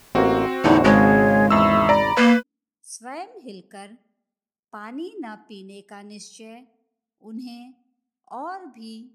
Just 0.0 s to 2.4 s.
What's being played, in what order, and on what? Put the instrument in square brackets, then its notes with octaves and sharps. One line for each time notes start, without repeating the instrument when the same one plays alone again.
[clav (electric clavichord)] A1 A#3 [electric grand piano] C4 F#4
[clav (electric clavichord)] E2 A2 D3 [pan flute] D#4
[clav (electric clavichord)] G#1 C#3 A5 [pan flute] G#3 [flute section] G#4 C#5 F5
[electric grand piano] E2 E6 [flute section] E5 B5 C#6
[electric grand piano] D5 A#5 [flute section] B5
[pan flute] A#3 [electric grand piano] B4